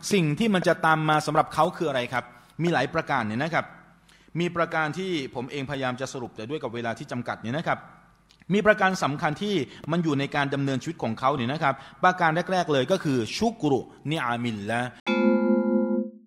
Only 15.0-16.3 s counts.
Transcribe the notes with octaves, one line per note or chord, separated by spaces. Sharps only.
G#3 A3 B3 F4 C5